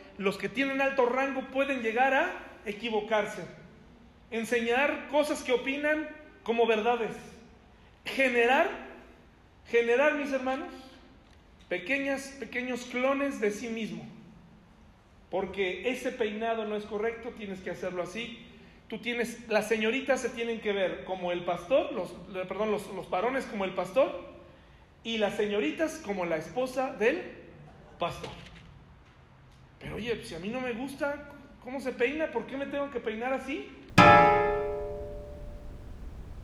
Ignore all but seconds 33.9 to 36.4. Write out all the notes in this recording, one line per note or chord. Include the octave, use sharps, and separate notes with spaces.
G3 F4 G#4 A4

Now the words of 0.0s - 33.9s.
Los que tienen alto rango pueden llegar a equivocarse. Enseñar cosas que opinan como verdades. Generar, generar, mis hermanos, pequeñas, pequeños clones de sí mismo. Porque ese peinado no es correcto, tienes que hacerlo así. Tú tienes, las señoritas se tienen que ver como el pastor, los, perdón, los, los varones como el pastor y las señoritas como la esposa del pastor. Pero oye, si a mí no me gusta cómo se peina, ¿por qué me tengo que peinar así?